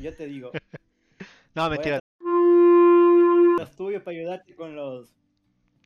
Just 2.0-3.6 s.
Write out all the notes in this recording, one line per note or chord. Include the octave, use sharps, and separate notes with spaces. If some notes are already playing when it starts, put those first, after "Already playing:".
F4